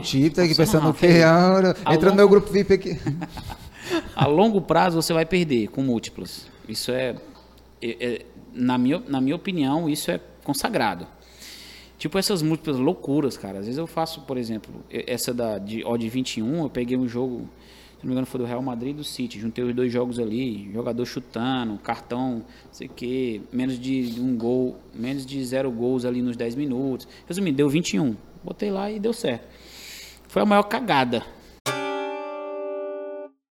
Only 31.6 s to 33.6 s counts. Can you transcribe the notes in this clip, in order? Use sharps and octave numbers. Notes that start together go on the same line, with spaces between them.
C#4 D4 G4 D5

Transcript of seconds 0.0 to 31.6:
um tipo, tá aqui pensando o quê? Profissional, Ah, Entra no longo- meu grupo VIP aqui. A longo prazo você vai perder com múltiplas. Isso é, é- é- na, minha, na minha opinião, isso é consagrado. Tipo essas múltiplas loucuras, cara. Às vezes eu faço, por exemplo, essa da de odd 21, eu peguei um jogo, se não me engano, foi do Real Madrid e do City. Juntei os dois jogos ali, jogador chutando, cartão, não sei o quê, menos de um gol, menos de zero gols ali nos 10 minutos. Resumindo, deu 21. Botei lá e deu certo. Foi a maior cagada.